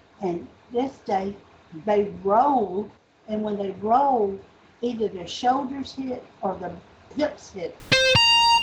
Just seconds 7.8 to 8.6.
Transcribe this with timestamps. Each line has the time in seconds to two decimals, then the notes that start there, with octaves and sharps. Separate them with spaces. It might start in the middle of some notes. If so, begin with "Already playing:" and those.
7.92 C5
8.16 A#5